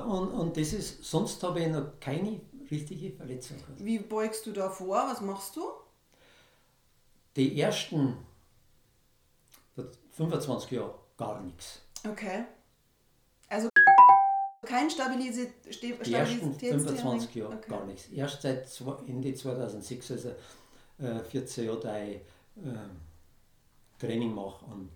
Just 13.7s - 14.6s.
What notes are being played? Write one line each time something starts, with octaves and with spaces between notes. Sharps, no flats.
G#6
G5
B5
G5